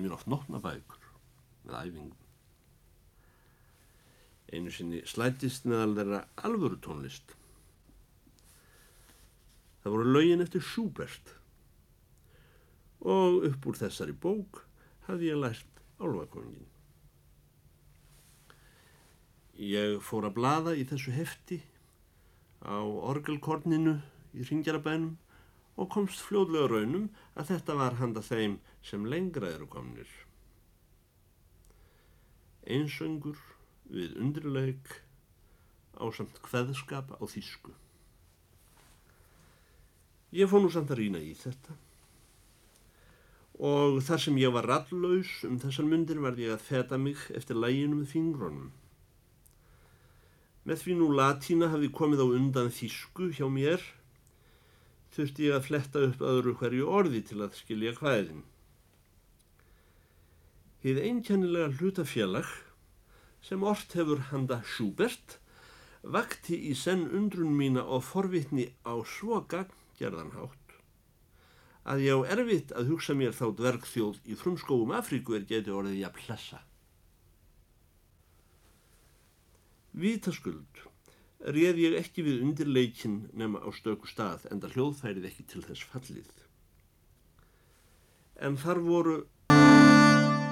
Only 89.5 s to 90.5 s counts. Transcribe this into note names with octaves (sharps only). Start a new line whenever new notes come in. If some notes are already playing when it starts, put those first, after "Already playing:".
Already playing: D3 A3 C4 D4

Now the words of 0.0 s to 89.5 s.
mér oft nótnabækur með æfingum. Einu sinni slætist meðal þeirra alvöru tónlist. Það voru laugin eftir Schubert og upp úr þessari bók hafði ég lært álvakongin. Ég fór að blada í þessu hefti á orgelkorninu í ringjarabænum og komst fljóðlega raunum að þetta var handa þeim sem lengra eru komnir. Einsöngur við undirleik á samt hveðskap á þýsku. Ég fór nú samt að rýna í þetta og þar sem ég var ralllaus um þessan myndir var ég að feta mig eftir læginum með fingrónum. Með því nú latína hafi komið á undan þýsku hjá mér, þurfti ég að fletta upp öðru hverju orði til að skilja hvaðin. Hið einkennilega hlutafélag sem orrt hefur handa Schubert vakti í senn undrun mína og forvitni á svo gaggerðanhátt að ég á erfitt að hugsa mér þá dvergþjóð í frumskóum Afríku er getið orðið jafn hlessa. Vítaskuld réð ég ekki við undirleikin nema á stöku stað en það hljóðfærið ekki til þess fallið. En þar voru